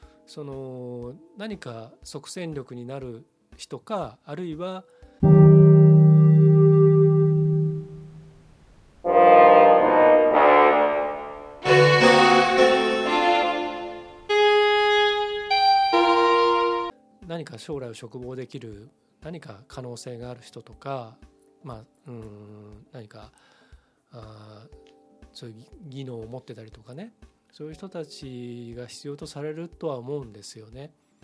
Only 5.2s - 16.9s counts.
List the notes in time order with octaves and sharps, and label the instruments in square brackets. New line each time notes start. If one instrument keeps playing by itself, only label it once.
[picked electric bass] D#3 F#3 [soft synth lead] G4
[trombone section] G2 D#3 F3
B2 A#3 D#4
D2
[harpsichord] D3 E3 [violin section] F#4
[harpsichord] A#3 C4 G#4
A3 C4
[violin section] D4 F4
[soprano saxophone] G#4
G5
[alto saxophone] F4 [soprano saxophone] A#4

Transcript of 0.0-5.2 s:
その何か即戦力になる人かあるいは